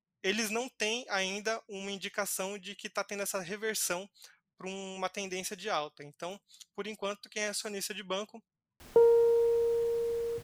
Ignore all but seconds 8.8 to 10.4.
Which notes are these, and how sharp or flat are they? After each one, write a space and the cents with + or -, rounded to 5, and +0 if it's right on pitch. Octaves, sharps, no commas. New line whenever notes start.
A#4 +0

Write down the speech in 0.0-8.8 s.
eles não têm ainda uma indicação de que está tendo essa reversão para uma tendência de alta. Então, por enquanto, quem é acionista de banco